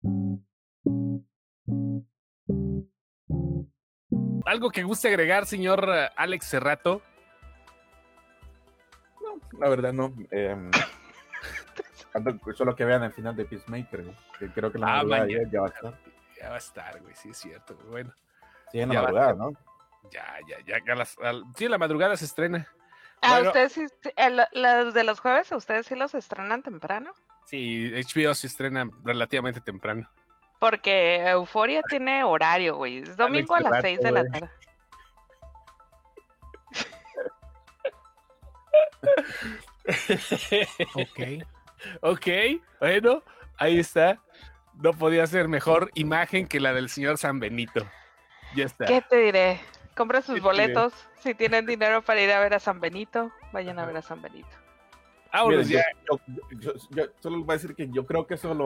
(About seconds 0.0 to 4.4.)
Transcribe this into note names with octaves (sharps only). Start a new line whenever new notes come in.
G#2 G3 C#4
A#2 G3 C#4
A#2 G#3 C#4
D#2 C#3 G3
D#2 C#3 F3
C3 G3 A#3